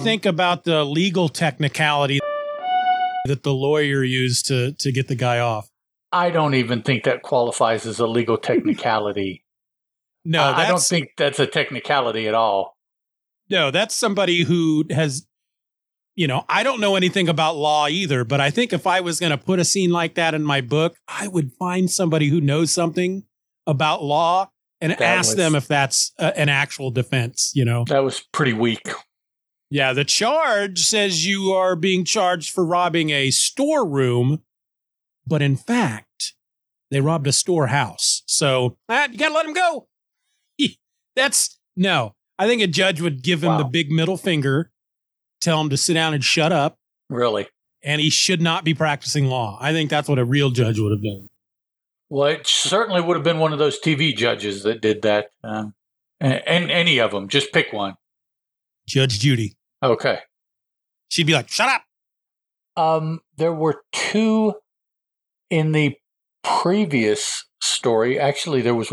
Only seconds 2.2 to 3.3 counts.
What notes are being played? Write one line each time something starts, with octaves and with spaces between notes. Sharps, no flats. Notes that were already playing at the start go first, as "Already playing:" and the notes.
Already playing: D5
F#5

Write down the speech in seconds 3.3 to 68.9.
that the lawyer used to to get the guy off? I don't even think that qualifies as a legal technicality. No, I- I don't think that's a technicality at all. No, that's somebody who has, you know, I don't know anything about law either, but I think if I was going to put a scene like that in my book, I would find somebody who knows something about law and That ask was- them if that's a, an actual defense, you know. That was pretty weak. Yeah, the charge says you are being charged for robbing a storeroom, but in fact, they robbed a storehouse. So, ah, you got to let them go. That's no. I think a judge would give him the big middle finger, tell him to sit down and shut up, Really. and he should not be practicing law. I think that's what a real judge would have done. Well, it certainly would have been one of those TV judges that did that. Um, and, and any of them, just pick one. Judge Judy. Okay. She'd be like, shut up. Um, there were two in the previous story. Actually, there was